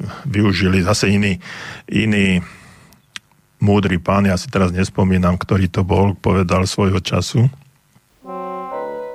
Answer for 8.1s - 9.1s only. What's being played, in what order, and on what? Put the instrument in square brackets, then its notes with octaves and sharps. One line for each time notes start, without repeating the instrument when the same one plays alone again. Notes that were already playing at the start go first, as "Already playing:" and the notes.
[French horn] F#3 [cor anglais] C4
[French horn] D2 [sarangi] B4 [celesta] C#5 D#5 A#5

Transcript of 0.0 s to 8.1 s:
využili zase iný, iný múdry pán, ja si teraz nespomínam, ktorý to bol, povedal svojho času,